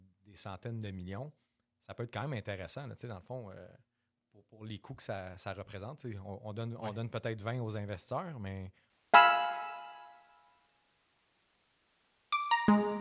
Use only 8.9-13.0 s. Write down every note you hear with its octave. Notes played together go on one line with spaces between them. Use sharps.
F5 G#5 B5 E6
D6
A#5
G#3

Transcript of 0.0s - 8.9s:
des centaines de millions. Ça peut être quand même intéressant, là, dans le fond, euh, pour, pour les coûts que ça, ça représente. On, on donne, on donne peut-être 20 aux investisseurs, mais